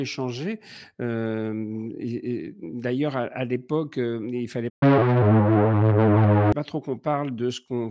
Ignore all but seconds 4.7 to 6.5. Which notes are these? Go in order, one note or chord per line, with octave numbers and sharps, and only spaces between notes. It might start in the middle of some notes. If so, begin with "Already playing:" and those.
C#3
A2
B2
G#2
A2
G#2
A2
G#2
A2
G#2
A2
G#2
A2
G#2
A2
G#2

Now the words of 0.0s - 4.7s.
changé. Euh, D'ailleurs, à, l'époque, euh, il fallait